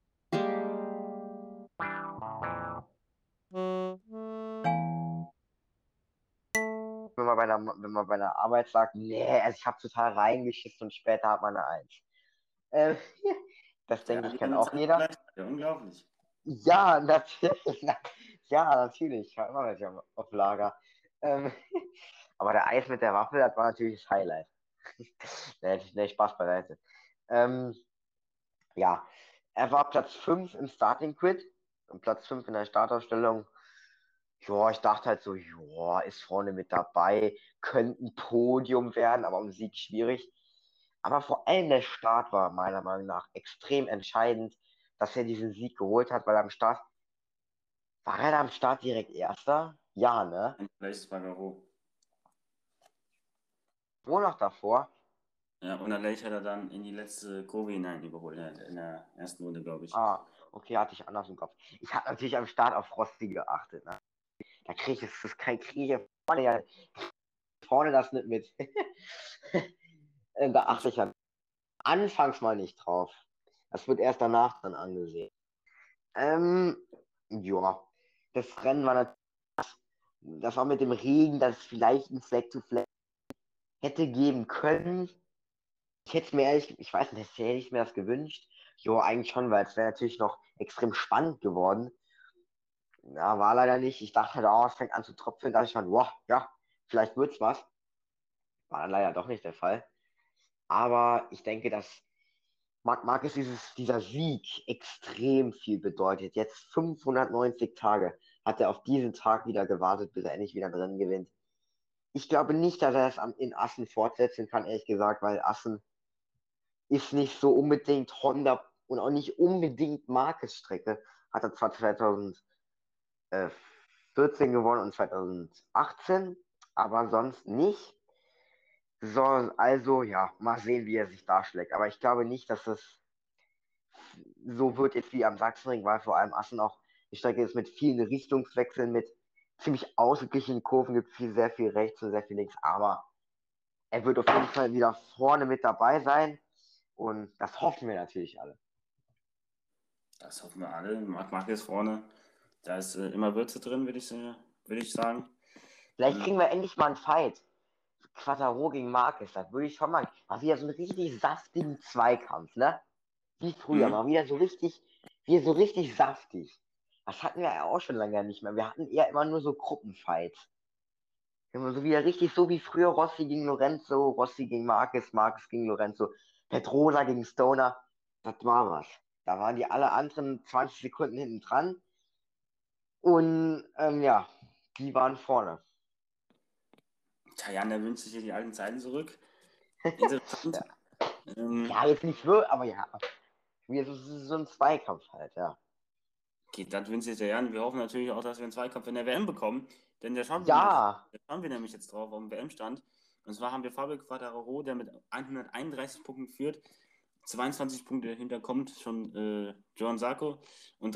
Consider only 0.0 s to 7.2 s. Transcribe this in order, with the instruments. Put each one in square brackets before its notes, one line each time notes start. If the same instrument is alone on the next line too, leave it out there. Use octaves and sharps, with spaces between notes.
[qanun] G3 G#3 A#3 G4
[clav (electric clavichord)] E3 G3 D4
A2 C#3
F2 A#2 E3
[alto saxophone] F#3
A3
[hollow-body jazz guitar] E2 E3 [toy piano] C#5 F5 G#5
[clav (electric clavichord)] A3 [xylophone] B6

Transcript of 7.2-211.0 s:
wenn man bei einer, wenn man bei einer Arbeit sagt, nee, also ich habe total reingeschissen und später hat man eine Eins. Ähm, das denke ja, ich, kennt auch jeder. Ja, unglaublich. Ja, natürlich. ja, natürlich. Ich war immer welche auf Lager. Ähm, aber der Eis mit der Waffel, das war natürlich das Highlight. nee, nee, Spaß beiseite. Ähm, ja, er war Platz 5 im Starting Quid und Platz 5 in der Startausstellung. Ja, ich dachte halt so, ja, ist vorne mit dabei, könnte ein Podium werden, aber um Sieg schwierig. Aber vor allem der Start war meiner Meinung nach extrem entscheidend, dass er diesen Sieg geholt hat, weil am Start, war er da am Start direkt Erster? Ja, ne? Vielleicht war hoch. Wo noch davor? Ja, und Leicht hat er dann in die letzte Kurve hinein überholt, in der ersten Runde, glaube ich. Ah, okay, hatte ich anders im Kopf. Ich habe natürlich am Start auf Frosty geachtet. Ne? Da kriege ich das kriege ich vorne, ja, vorne das nicht mit. da achte ich ja anfangs mal nicht drauf. Das wird erst danach dann angesehen. Ähm, ja, das Rennen war natürlich, das war mit dem Regen, dass es vielleicht ein Fleck to Fleck hätte geben können. Ich hätte mir ehrlich, ich weiß nicht, hätte ich mir das gewünscht. Jo, eigentlich schon, weil es wäre natürlich noch extrem spannend geworden. Ja, war leider nicht. Ich dachte halt, oh, es fängt an zu tropfen. Da dachte ich mir, wow, ja, vielleicht wird's was. War dann leider doch nicht der Fall. Aber ich denke, dass Marc Marquez dieses, dieser Sieg extrem viel bedeutet. Jetzt 590 Tage hat er auf diesen Tag wieder gewartet, bis er endlich wieder drin gewinnt. Ich glaube nicht, dass er es in Assen fortsetzen kann, ehrlich gesagt, weil Assen ist nicht so unbedingt Honda und auch nicht unbedingt Marquez-Strecke. Hat er zwar 2014 gewonnen und 2018, aber sonst nicht. So, also ja, mal sehen, wie er sich darschlägt. Aber ich glaube nicht, dass es so wird jetzt wie am Sachsenring, weil vor allem Assen auch die Strecke ist mit vielen Richtungswechseln, mit ziemlich ausgeglichenen Kurven, gibt viel, sehr viel rechts und sehr viel links. Aber er wird auf jeden Fall wieder vorne mit dabei sein. Und das hoffen wir natürlich alle. Das hoffen wir alle. Marc Marquez vorne. Da ist äh, immer Würze drin, würde ich, äh, würd ich sagen. Vielleicht kriegen wir endlich mal einen Fight. Quattaro gegen Marquez, das würde ich schon mal. Mal wieder so einen richtig saftigen Zweikampf, ne? Wie früher, mhm. mal wieder so richtig, wieder so richtig saftig. Das hatten wir ja auch schon lange nicht mehr. Wir hatten eher immer nur so Gruppenfights. Immer so wieder richtig so wie früher Rossi gegen Lorenzo, Rossi gegen Marquez, Marquez gegen Lorenzo, Petrosa gegen Stoner. Das war was. Da waren die alle anderen 20 Sekunden hinten dran. Und ähm, ja, die waren vorne. Tajan, der wünscht sich hier die alten Zeiten zurück. Interessant. ja. Ähm, ja, jetzt nicht wirklich, aber ja. Wie so, so ein Zweikampf halt, ja. Okay, das wünscht sich Tajan. Wir hoffen natürlich auch, dass wir einen Zweikampf in der WM bekommen. Denn der schauen, ja. wir, schauen wir nämlich jetzt drauf auf dem WM-Stand. Und zwar haben wir Fabio Quadraro, der mit 131 Punkten führt. 22 Punkte hinterkommt schon äh, John Sarko. Und